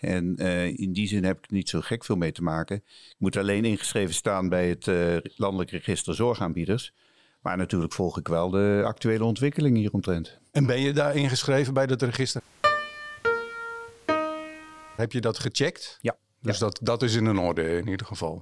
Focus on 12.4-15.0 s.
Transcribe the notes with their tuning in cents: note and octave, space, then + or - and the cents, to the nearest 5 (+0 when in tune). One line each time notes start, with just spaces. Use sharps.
D5 +25
A#4 -15
D#4 +10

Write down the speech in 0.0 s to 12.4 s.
En uh, in die zin heb ik niet zo gek veel mee te maken. Ik moet alleen ingeschreven staan bij het uh, Landelijk Register Zorgaanbieders. Maar natuurlijk volg ik wel de actuele ontwikkelingen hieromtrent. En ben je daar ingeschreven bij dat register?